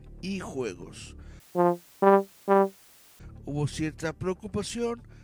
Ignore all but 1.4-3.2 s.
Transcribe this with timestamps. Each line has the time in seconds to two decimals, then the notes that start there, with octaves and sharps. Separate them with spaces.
1.56 F3
2.02 G3
2.48 G3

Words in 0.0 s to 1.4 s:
y juegos.